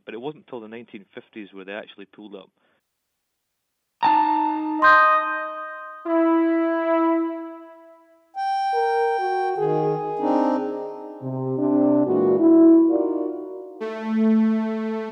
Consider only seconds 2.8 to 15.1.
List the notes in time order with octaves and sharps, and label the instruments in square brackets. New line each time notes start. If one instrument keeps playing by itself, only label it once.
[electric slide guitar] D#4 A5 A#5
[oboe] D#5 [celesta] C6 G6
[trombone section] E4
[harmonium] G5
[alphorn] A#4
F#4
[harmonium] D#3 [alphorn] G#4
[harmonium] C4 D4 D#4
[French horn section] C3
C3 D4
A#2 E3 G#3 A#3 F#4
E4
D#4 F4 F#4 A#4 D5
[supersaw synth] A3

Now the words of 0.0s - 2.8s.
But it wasn't until the 1950s where they actually pulled up